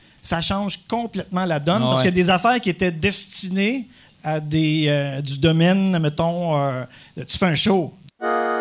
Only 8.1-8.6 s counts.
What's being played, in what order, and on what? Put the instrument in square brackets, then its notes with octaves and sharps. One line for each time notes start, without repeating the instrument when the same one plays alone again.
[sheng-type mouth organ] A#3 F4 G#4 D#5 F#5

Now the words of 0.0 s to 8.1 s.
ça change complètement la donne Ah parce qu'il y a des affaires qui étaient destinées à des euh, du domaine mettons euh, tu fais un show